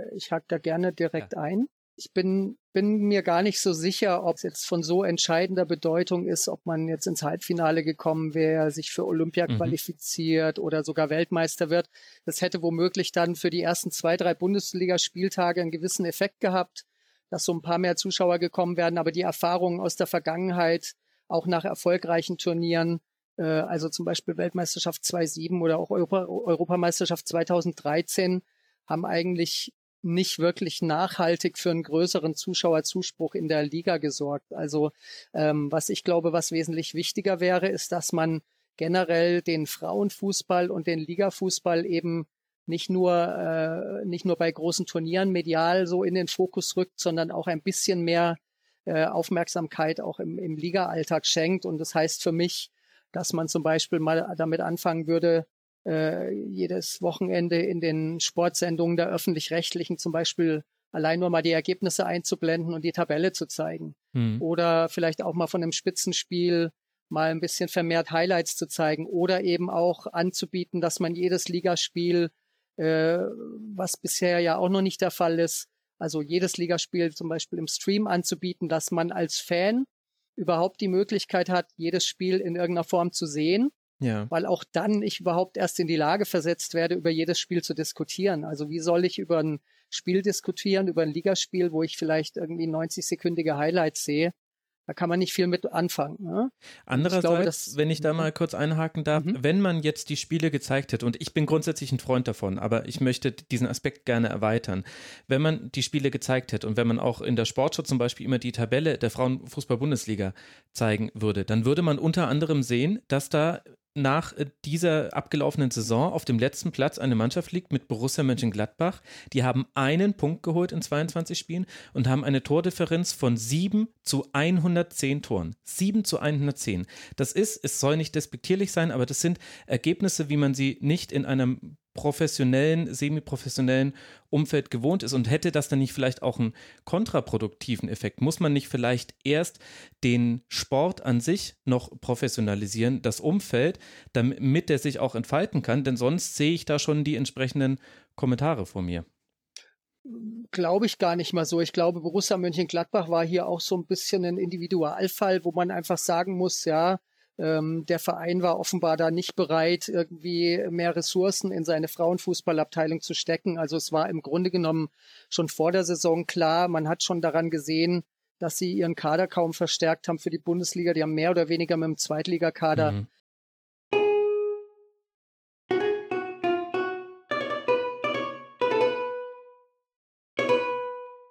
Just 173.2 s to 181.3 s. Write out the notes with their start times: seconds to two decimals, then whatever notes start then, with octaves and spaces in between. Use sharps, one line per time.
173.93 G#4
175.71 F#4
175.80 G#4
176.11 F#4
176.44 F4
176.74 F#4
177.31 D5
177.41 C#5
177.50 D5
177.68 B4
178.04 D5
178.14 C#5
178.61 B4
178.71 A4
178.81 B4
180.39 C#5
180.49 B4